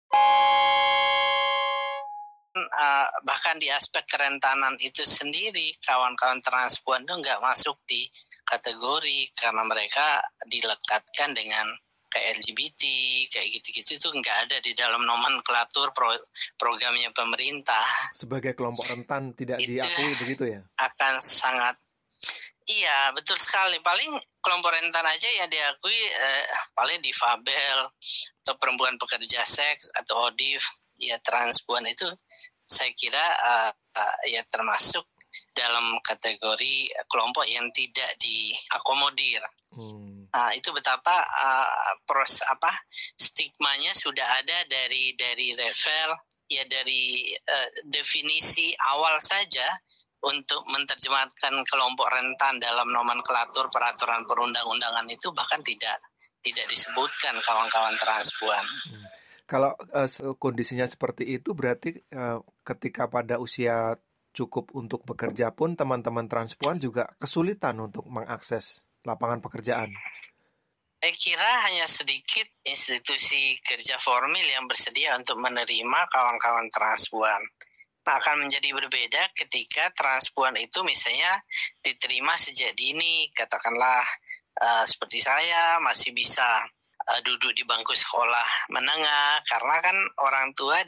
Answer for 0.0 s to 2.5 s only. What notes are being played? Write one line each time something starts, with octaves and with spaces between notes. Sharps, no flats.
C#5 G#5 C6